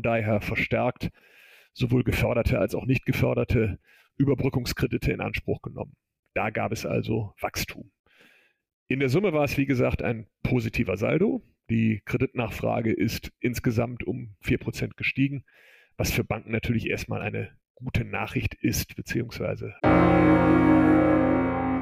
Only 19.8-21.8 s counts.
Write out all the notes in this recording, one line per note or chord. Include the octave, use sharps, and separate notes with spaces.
B1 F2 C4 D#4 F4 A#4 C#5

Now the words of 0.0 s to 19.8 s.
daher verstärkt sowohl geförderte als auch nicht geförderte Überbrückungskredite in Anspruch genommen. Da gab es also Wachstum. In der Summe war es, wie gesagt, ein positiver Saldo. Die Kreditnachfrage ist insgesamt um vier Prozent gestiegen, was für Banken natürlich erstmal eine gute Nachricht ist bzw.